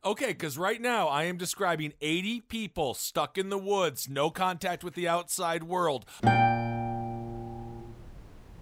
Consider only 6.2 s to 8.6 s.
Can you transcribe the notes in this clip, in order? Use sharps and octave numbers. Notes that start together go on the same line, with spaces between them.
A#2 G5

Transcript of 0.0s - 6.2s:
Okay, because right now I am describing 80 people stuck in the woods, no contact with the outside world.